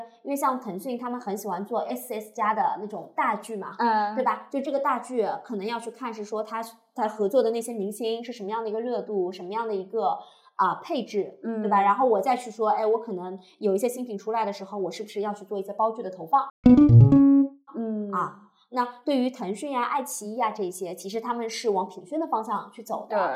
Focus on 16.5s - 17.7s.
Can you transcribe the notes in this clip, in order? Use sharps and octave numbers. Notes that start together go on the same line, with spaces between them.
B3
D4
A#2
C#3
C#4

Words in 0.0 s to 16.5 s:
因为像腾讯他们很喜欢做 S S 加的那种大剧嘛，嗯，对吧？就这个大剧可能要去看，是说他他合作的那些明星是什么样的一个热度，什么样的一个啊配置，嗯，对吧？然后我再去说，哎，我可能有一些新品出来的时候，我是不是要去做一些包剧的投放？